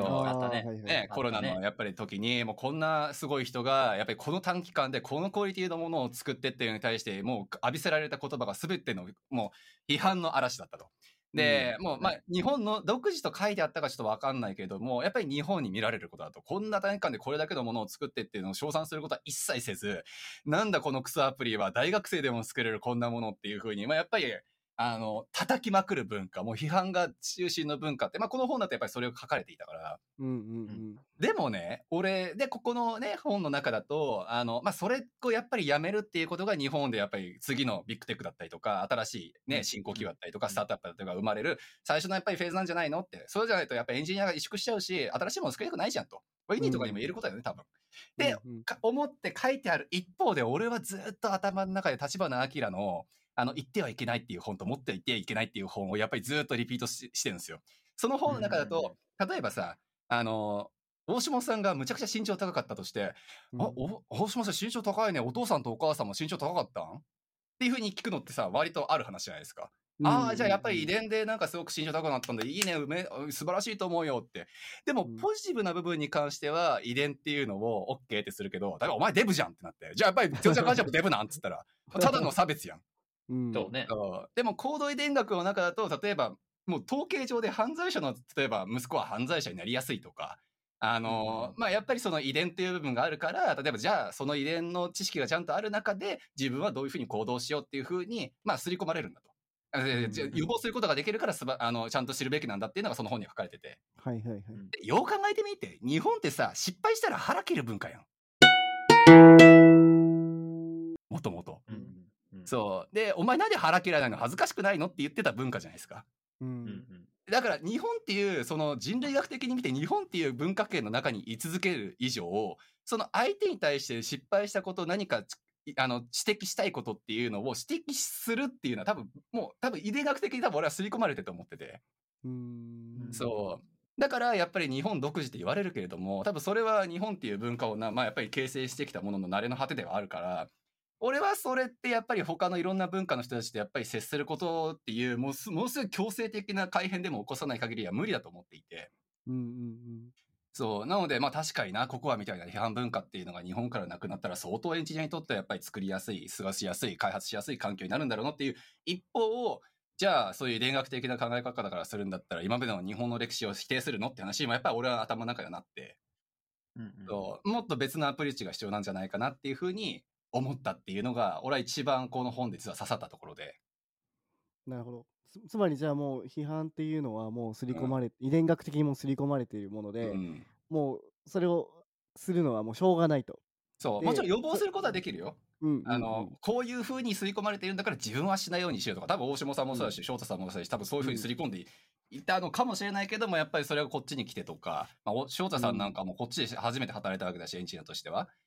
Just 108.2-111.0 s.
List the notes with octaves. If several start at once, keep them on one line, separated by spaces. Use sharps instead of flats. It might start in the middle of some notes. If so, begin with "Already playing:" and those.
F#5
A#4
E3
E5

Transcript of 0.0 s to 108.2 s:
あったね。コロナのやっぱり時に、もうこんなすごい人が、やっぱりこの短期間でこのクオリティのものを作ってっていうのに対して、もう浴びせられた言葉が全ての、もう批判の嵐だったと。で、もう、まあ、日本の独自と書いてあったかちょっとわかんないけれども、やっぱり日本に見られることだと、こんな短期間でこれだけのものを作ってっていうのを称賛することは一切せず、なんだこのクソアプリは大学生でも作れるこんなものっていうふうに、まあ、やっぱり、あの、叩きまくる文化、もう批判が中心の文化って、まあ、この本だとやっぱりそれを書かれていたから、うんうんでもね、俺、で、ここのね、本の中だと、あの、まあ、それをやっぱりやめるっていうことが日本でやっぱり次のビッグテックだったりとか、新しいね、新興企業だったりとか、スタートアップだったりとか生まれる最初のやっぱりフェーズなんじゃないのって。そうじゃないとやっぱりエンジニアが萎縮しちゃうし、新しいもの作りたくないじゃんと。ウィニーとかにも言えることだよね、多分。で、思って書いてある一方で、俺はずっと頭の中で立花明の、あの、言ってはいけないっていう本と持ってはいてはいけないっていう本をやっぱりずっとリピートししてるんですよ。その本の中だと、例えばさ、あの、大下さんがむちゃくちゃ身長高かったとして、うんあ、お、大島さん身長高いね。お父さんとお母さんも身長高かったん？っていうふうに聞くのってさ、割とある話じゃないですか。ああ、じゃあやっぱり遺伝でなんかすごく身長高くなったんで、いいね、うめ、素晴らしいと思うよって。でもうん、ポジティブな部分に関しては、遺伝っていうのを OK ってするけど、だからお前デブじゃんってなって。じゃあやっぱり、ジョジャカンジャもデブなんっつったら、ただの差別やん。うんそうね。でも、行動遺伝学の中だと、例えば、もう統計上で犯罪者の、例えば息子は犯罪者になりやすいとか、あの、まあ、やっぱりその遺伝っていう部分があるから、例えばじゃあその遺伝の知識がちゃんとある中で、自分はどういうふうに行動しようっていうふうに、まあ、刷り込まれるんだと。予防することができるからすば、あの、ちゃんと知るべきなんだっていうのがその本に書かれてて。はいはいはい。でよう考えてみて、日本ってさ、失敗したら腹切る文化やん。